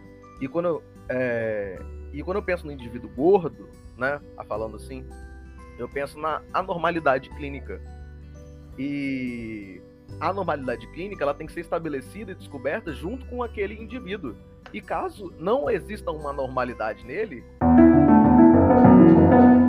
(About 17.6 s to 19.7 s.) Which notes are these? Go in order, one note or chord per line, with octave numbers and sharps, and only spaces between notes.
E2
E4
D3
A3
E2
E4
F#1
B3
F#2
E3
F#1
B3